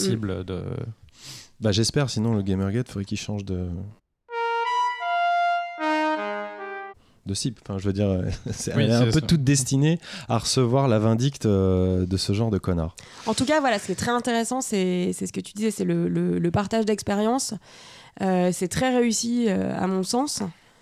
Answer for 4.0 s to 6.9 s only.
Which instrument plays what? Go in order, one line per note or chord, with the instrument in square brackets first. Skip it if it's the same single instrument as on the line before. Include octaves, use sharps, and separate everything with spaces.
[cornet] A#4
B5
F5
D#4
G#3
G4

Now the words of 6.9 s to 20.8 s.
de cible. Enfin, je veux dire, c'est, Oui, elle est un peu ça. toute destinée à recevoir la vindicte euh, de ce genre de connard. En tout cas, voilà, ce qui est très intéressant, c'est c'est ce que tu disais, c'est le, le- le partage d'expérience. Euh, c'est très réussi euh, à mon sens.